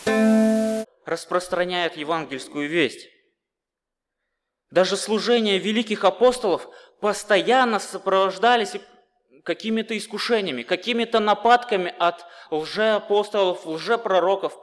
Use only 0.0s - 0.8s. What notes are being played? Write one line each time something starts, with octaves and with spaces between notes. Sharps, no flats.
A3 C4